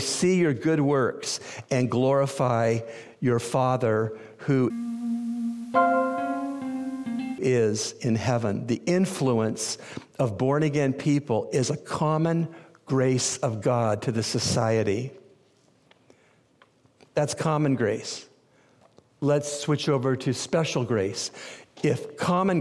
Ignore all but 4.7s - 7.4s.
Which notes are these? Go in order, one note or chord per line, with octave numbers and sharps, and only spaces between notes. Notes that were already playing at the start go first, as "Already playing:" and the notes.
Already playing: A#3
C4 C5 F5 C6 F6
C#4
C4
A#3
C4